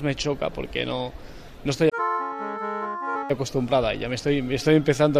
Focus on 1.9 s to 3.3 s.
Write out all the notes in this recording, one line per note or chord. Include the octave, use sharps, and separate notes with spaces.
A#4
F4 A4
C#4
G#3
G#3
F4
C#4
A#4
A4